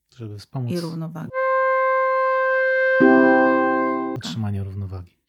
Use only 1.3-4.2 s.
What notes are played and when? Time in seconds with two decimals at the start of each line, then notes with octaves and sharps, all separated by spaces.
1.32 C5
3.00 C4 E4 G4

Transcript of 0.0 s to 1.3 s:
żeby wspomóc I równowaga.